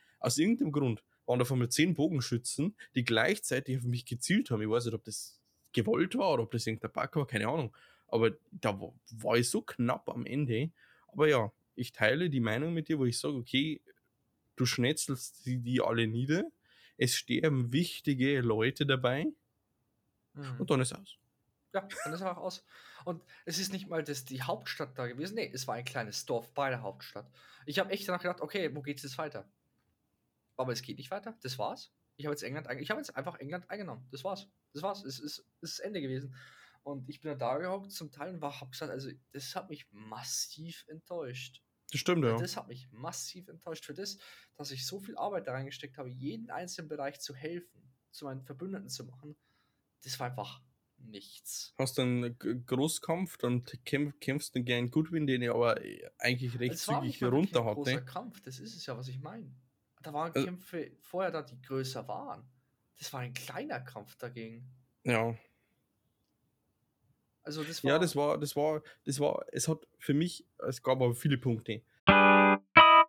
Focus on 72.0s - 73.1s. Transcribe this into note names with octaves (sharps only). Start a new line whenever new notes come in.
G3 D4 G#4 B4
E4 D#5 B5 D#6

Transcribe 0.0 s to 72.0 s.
aus irgendeinem Grund, waren da von mir zehn Bogenschützen, die gleichzeitig auf mich gezielt haben. Ich weiß nicht, ob das gewollt war oder ob das irgendein Bug war, keine Ahnung. Aber da war, ich so knapp am Ende. Aber ja, ich teile die Meinung mit dir, wo ich sage, okay, du schnetzelst die, die alle nieder, es sterben wichtige Leute dabei mhm. und dann ist aus. Ja, dann ist er auch aus. Und es ist nicht mal das, die Hauptstadt da gewesen. Nee, es war ein kleines Dorf bei der Hauptstadt. Ich habe echt danach gedacht, okay, wo geht's jetzt weiter? Aber es geht nicht weiter. Das war's. Ich habe jetzt England, ich habe jetzt einfach England eingenommen. Das war's. Das war's. Es ist, es ist das Ende gewesen. Und ich bin da gehockt zum Teil und war, hab gesagt, also das hat mich massiv enttäuscht. Das stimmt, ja. Das hat mich massiv enttäuscht. Für das, dass ich so viel Arbeit da reingesteckt habe, jeden einzelnen Bereich zu helfen, zu meinen Verbündeten zu machen, das war einfach nichts. Hast du einen Großkampf, dann kämpf, kämpfst du gegen Goodwin, den ich aber eigentlich recht war zügig nicht mal wirklich runter ein großer hatte. Kampf, das ist es ja, was ich meine. Da waren Also- Kämpfe vorher da, die größer waren. Das war ein kleiner Kampf dagegen. Ja. Also das war. Ja, das war, das war, das war, es hat für mich, es gab aber viele Punkte,